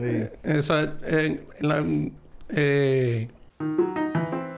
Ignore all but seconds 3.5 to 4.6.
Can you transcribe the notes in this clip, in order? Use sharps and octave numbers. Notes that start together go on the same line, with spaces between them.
D#3
F#3
D#4
E3
C4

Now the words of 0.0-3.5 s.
Eh, esa, eh, la- eh,